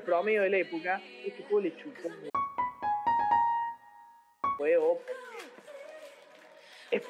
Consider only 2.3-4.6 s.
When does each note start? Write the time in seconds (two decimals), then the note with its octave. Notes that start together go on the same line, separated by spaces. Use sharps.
2.35 C#6
2.58 B5
2.83 G#5
3.07 A#5
3.19 G#5
3.31 A#5
4.44 C#6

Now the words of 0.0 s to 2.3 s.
promedio de la época, este juego le chupó un